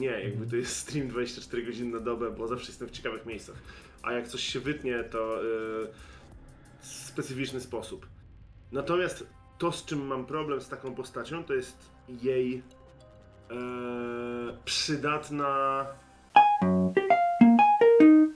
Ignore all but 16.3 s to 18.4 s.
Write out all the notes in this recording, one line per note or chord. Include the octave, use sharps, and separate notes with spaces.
G#5
F#2
G4
F5
A#3
G#5
A#4
D#4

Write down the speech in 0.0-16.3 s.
Nie, jakby to jest stream 24 godziny na dobę, bo zawsze jestem w ciekawych miejscach. A jak coś się wytnie, to w specyficzny sposób. Natomiast to, z czym mam problem z taką postacią, to jest jej e, przydatna.